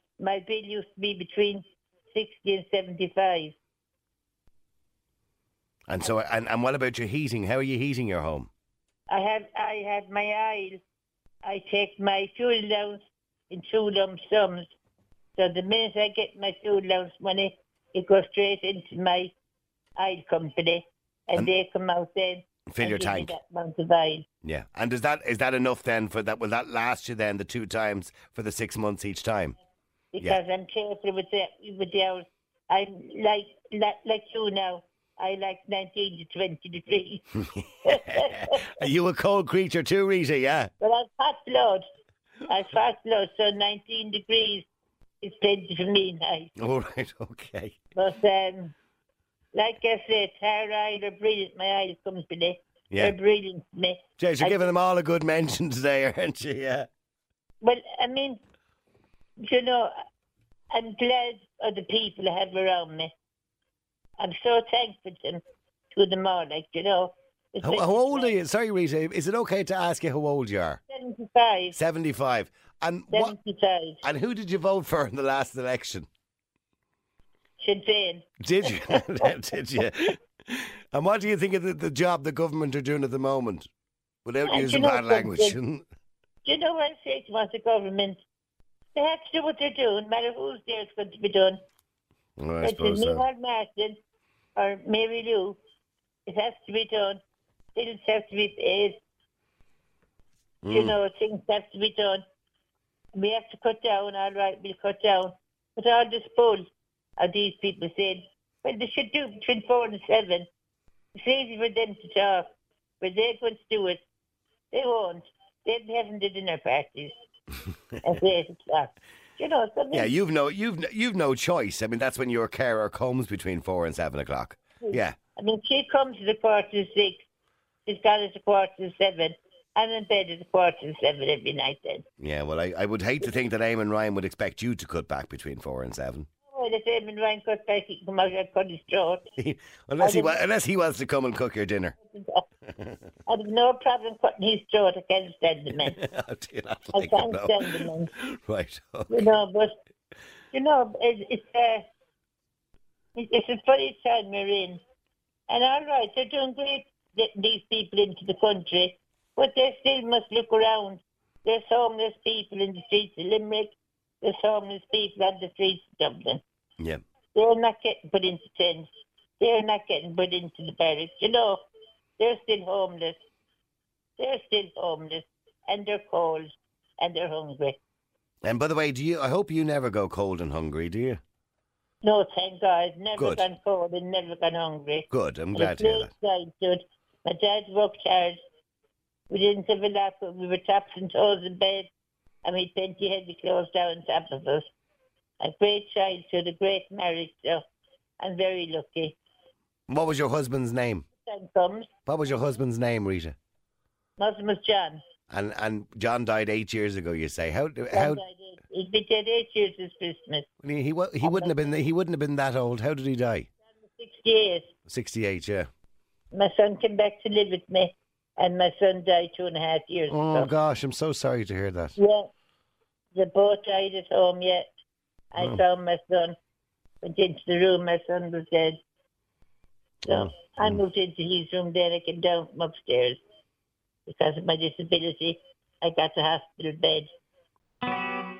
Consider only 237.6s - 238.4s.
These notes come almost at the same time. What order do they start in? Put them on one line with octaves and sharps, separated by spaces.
B3 F#3 G4 F#4